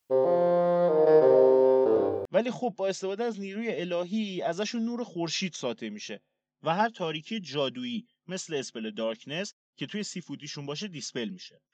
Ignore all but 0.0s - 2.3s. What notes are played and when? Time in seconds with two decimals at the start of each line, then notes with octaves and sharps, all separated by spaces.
0.10 C3
0.25 F3
0.89 D#3
1.06 D#3
1.21 C3
1.86 A2
1.96 G2